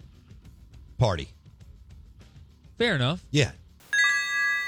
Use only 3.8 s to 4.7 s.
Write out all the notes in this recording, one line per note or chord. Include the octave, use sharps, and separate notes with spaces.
G#6
B6
D6
G#6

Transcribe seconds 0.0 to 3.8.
party. fair enough. Yeah.